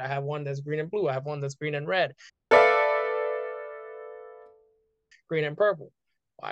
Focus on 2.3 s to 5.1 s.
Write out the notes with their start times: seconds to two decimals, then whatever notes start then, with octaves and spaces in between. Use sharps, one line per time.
2.51 A4 B4 D5 E5 F5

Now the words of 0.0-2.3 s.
I have one that's green and blue. I have one that's green and red,